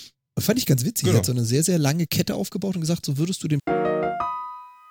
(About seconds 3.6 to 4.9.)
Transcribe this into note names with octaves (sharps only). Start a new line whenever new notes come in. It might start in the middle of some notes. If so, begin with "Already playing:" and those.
D#3 F#3 A#3 F5
D#5
F5
B5 D#6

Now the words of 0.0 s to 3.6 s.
Das fand ich ganz witzig. Genau. Er hat so eine sehr, sehr lange Kette aufgebaut und gesagt, so würdest du dem